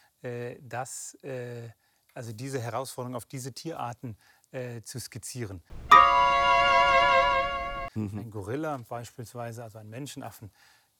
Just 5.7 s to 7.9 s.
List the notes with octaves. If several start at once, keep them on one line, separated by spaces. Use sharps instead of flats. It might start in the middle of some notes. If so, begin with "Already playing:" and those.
C#5 F5 B5 D6 D#6 A#6